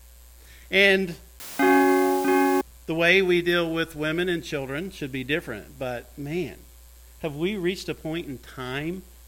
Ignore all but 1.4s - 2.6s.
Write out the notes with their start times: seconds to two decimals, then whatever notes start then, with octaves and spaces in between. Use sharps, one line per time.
1.59 C#4 F#4 F5
2.24 C#4 F#4